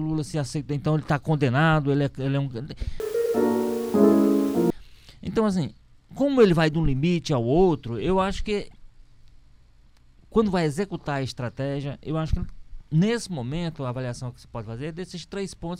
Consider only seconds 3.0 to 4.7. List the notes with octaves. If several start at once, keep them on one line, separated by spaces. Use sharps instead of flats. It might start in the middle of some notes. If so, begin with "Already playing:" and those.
Already playing: G#4 A4
A#4
A#4
A#3 D4 F#4 A4
G#3 C#4 E4 G#4
A4
G#4
F3 A#3